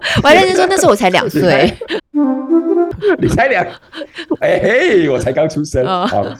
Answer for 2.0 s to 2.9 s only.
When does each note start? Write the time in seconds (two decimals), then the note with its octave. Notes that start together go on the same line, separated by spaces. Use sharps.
2.14 D4
2.24 C4
2.49 E4
2.69 G4
2.75 F4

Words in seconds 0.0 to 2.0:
我还认真说，那时候我才两岁。